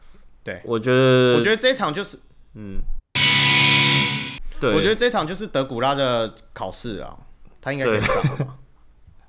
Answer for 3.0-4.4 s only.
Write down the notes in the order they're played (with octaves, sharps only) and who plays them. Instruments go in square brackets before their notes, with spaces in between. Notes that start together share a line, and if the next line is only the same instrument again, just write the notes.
[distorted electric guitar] C#2 B3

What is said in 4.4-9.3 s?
对，我觉得这场就是德古拉的考试啊，他应该可以上吧。